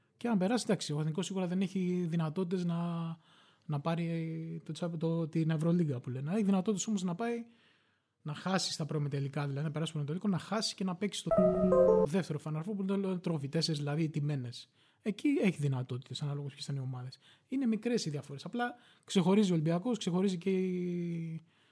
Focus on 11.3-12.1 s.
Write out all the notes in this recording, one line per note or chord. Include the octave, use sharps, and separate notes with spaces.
E5
F#3 D#5
D#5
F#3
C5
A4